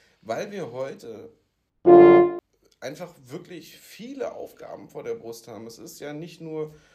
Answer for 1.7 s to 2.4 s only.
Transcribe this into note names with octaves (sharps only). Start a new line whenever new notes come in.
F#2 D3 G3 F4